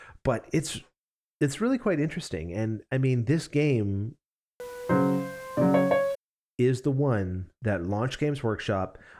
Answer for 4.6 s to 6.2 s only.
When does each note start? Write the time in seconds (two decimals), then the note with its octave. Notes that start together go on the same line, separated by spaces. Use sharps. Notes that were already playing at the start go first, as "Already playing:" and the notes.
Already playing: B4
4.89 C#3 F#3 C5
5.57 C#3 F#3 D5
5.74 C#5
5.91 C#5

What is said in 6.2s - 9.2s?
is the one that launched Games Workshop,